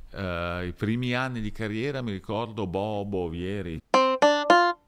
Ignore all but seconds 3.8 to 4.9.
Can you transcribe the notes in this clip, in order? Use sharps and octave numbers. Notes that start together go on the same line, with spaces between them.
C4
D4
F4